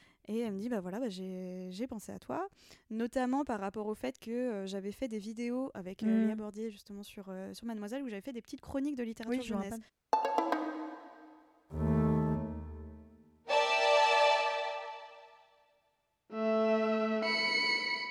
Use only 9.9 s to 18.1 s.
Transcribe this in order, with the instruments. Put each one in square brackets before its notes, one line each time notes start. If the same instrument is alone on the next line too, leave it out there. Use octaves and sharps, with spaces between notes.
[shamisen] A5
C#5
E4
D#4
[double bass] D#2 A3
[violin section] A#4 D5 E5 G5 A5
[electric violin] A3 E5
B5 C#7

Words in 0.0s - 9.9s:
Et elle me dit, bah voilà, bah, j'ai pensé à toi, notamment par rapport au fait que euh, j'avais fait des vidéos avec euh, Mm. Léa Bordier, justement, sur, euh, sur Mademoiselle, où j'avais fait des petites chroniques de littérature Oui, jeunesse.